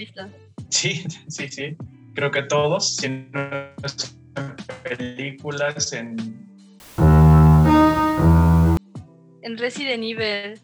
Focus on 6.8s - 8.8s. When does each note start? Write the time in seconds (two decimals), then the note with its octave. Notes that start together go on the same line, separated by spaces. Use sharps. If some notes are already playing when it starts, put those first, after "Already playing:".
6.98 D#2
7.68 D#4
8.17 E2